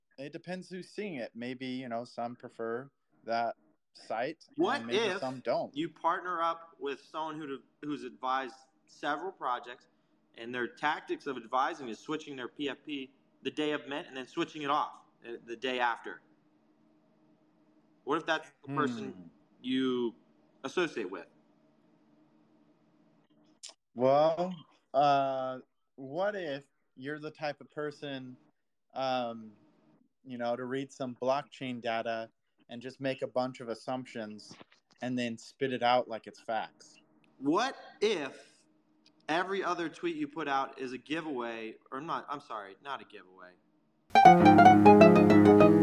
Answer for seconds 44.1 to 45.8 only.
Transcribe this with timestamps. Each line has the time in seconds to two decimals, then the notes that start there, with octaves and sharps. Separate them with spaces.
44.15 G5
44.25 F3 F#5
44.40 G#2
44.45 G5
44.55 G#2 F5
44.65 F#5
44.70 G#2
44.85 G#3 G#5
45.00 F3 E5
45.15 G#2 D#5
45.30 G#2 E5
45.45 G#3 F#5
45.60 E3 D#5